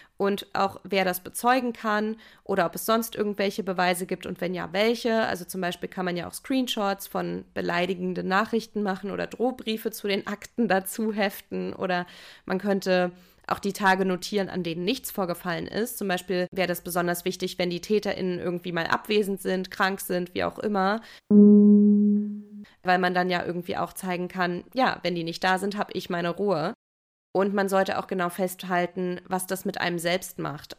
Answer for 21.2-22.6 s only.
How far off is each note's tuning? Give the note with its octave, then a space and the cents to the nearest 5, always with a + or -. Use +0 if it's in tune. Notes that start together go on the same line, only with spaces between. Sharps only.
G#3 -10